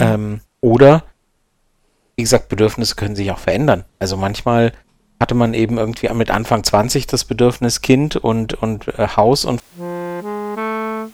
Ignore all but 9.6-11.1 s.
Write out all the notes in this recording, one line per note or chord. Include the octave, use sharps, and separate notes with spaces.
F3
G#3
A3